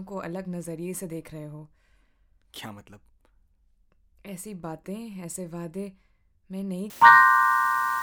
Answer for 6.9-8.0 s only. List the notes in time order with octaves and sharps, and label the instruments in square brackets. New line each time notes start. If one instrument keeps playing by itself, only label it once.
[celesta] A#5 C6 D6 F#6 G6 A#6